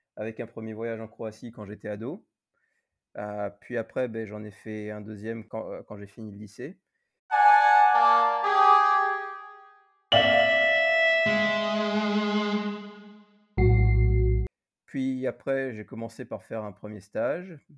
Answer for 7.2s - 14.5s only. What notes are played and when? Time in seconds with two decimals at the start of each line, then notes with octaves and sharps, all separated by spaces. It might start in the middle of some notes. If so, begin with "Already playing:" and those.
7.32 D5 F#5 G#5 A5
7.94 A#3 D5 A5
8.44 G4 G#4
10.12 D5 E5 F5 F#7
11.26 G#3
13.57 A#1 A2 F#3 F#4 C7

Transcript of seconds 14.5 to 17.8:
Puis après, j'ai commencé par faire un premier stage.